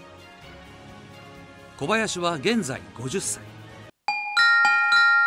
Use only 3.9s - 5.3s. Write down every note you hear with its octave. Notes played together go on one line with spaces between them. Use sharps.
G#5
F6 A#6
G#5
F6 A#6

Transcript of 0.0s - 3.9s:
小林は現在50歳。